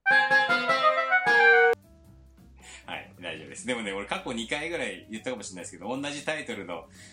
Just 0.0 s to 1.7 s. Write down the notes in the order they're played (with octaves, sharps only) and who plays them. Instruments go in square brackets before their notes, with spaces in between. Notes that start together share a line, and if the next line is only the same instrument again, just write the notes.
[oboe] G5
[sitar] C4 [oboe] G#5
[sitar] C4 [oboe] G#5
[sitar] B3 [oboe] F5
[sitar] C4 [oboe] E5
[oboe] D#5
E5
F#5
[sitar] A#3 [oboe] G#5
[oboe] G5
F#5